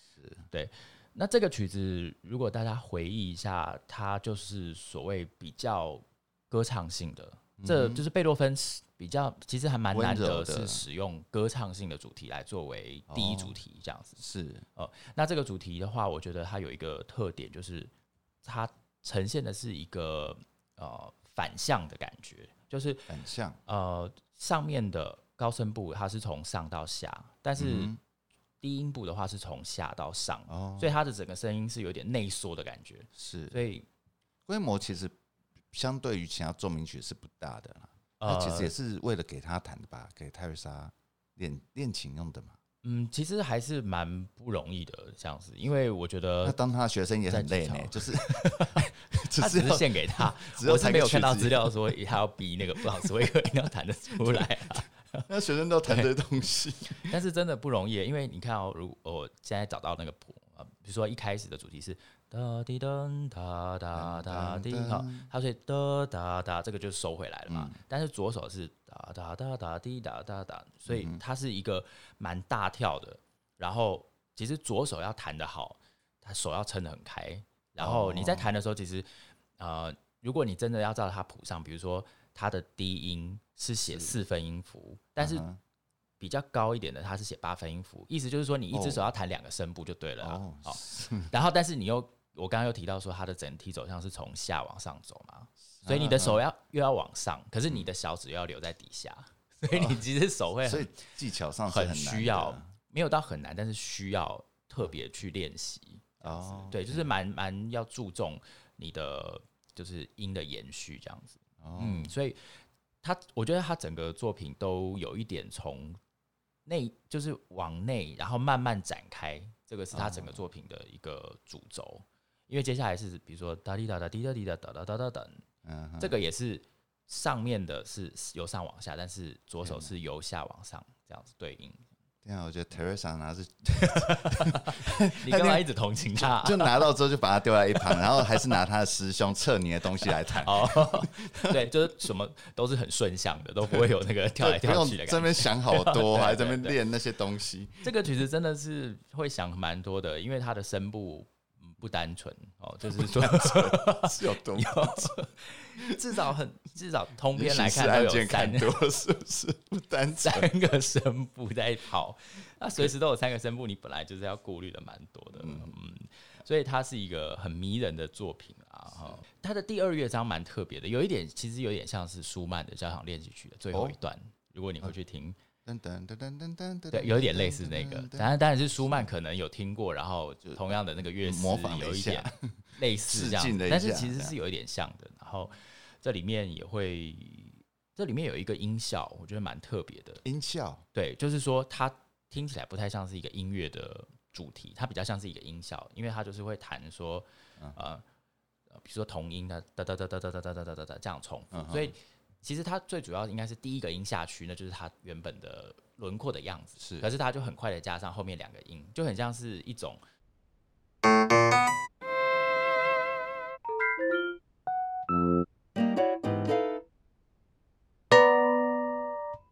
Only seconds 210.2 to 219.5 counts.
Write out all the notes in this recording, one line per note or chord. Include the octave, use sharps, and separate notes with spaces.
A2
A#2
B3
B5
C5 E5
A4 A#5
B5 F6 G6 B6 C7
E4 C5 A6
F4 F6 D7 G7
F#5
F2 E6
G3 A#3 D#4
E4 F#4 C#5 D5 F#5
G#2 E3 B3 D#4 G4
D#4 E4 A4 B4 E5 F5
B3 D5 A#5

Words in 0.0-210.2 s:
是对。那这个曲子，如果大家回忆一下，它就是所谓比较歌唱性的，嗯、这就是贝多芬比较其实还蛮难得是使用歌唱性的主题来作为第一主题这样子。是呃，那这个主题的话，我觉得它有一个特点，就是它呈现的是一个呃反向的感觉，就是反向呃上面的高声部它是从上到下，但是、嗯低音部的话是从下到上，哦，所以它的整个声音是有点内缩的感觉。是，所以规模其实相对于其他奏鸣曲是不大的啦。呃，其实也是为了给他弹的吧，给泰瑞莎练练琴用的嘛。嗯，其实还是蛮不容易的这样子，因为我觉得他当他的学生也很累呢，就是他只是献给他，我才没有看到资料说他要逼那个布朗斯威克一定要弹得出来啊。那学生都弹这些东西，但是真的不容易，因为你看哦，如果我现在找到那个谱啊，比如说一开始的主题是哒滴噔哒哒哒滴，好，它所以哒哒哒，这个就收回来了嘛。但是左手是哒哒哒哒滴哒哒哒，所以它是一个蛮大跳的。然后其实左手要弹得好，他手要撑得很开。然后你在弹的时候，其实呃，如果你真的要照它谱上，比如说它的低音。是写四分音符，但是比较高一点的，它是写八分音符。意思就是说，你一只手要弹两个声部就对了。哦，哦然后但是你又，我刚刚又提到说，它的整体走向是从下往上走嘛，所以你的手要又要往上，可是你的小指又要留在底下，所以你其实手会很，所以技巧上很需要，没有到很难，但是需要特别去练习。哦，对，就是蛮蛮要注重你的就是音的延续这样子。嗯，所以。他我觉得他整个作品都有一点从内就是往内，然后慢慢展开，这个是他整个作品的一个主轴。因为接下来是比如说哒滴哒哒滴哒滴哒哒哒哒哒等，嗯，这个也是上面的是由上往下，但是左手是由下往上这样子对应。对啊，我觉得 Teresa 拿着，你干嘛一直同情他？就拿到之后就把他丢在一旁， 然后还是拿他的师兄测你的东西来谈。哦，对，就是什么都是很顺向的，都不会有那个跳来跳去的感觉。这边想好多， 还在这边练那些东西。这个曲子真的是会想蛮多的，因为他的声部。不单纯哦， 就是说是有多至少很至少通篇来看都有三多，是不是？不单三个声部在跑，那随时都有三个声部，你本来就是要顾虑的蛮多的，嗯，所以它是一个很迷人的作品啊。哈，它的第二乐章蛮特别的，有一点其实有点像是舒曼的交响练习曲的最后一段，如果你会去听。噔噔噔噔噔噔噔，对，有一点类似那个，当然当然是舒曼可能有听过，然后同样的那个乐师模仿有一点类似这样，但是其实是有一点像的。然后这里面也会，这里面有一个音效，我觉得蛮特别的。音效，对，就是说它听起来不太像是一个音乐的主题，它比较像是一个音效，因为它就是会弹说，呃，比如说同音的哒哒哒哒哒哒哒哒哒哒这样重复，所以。其实它最主要应该是第一个音下去，那就是它原本的轮廓的样子。是，可是它就很快的加上后面两个音，就很像是一种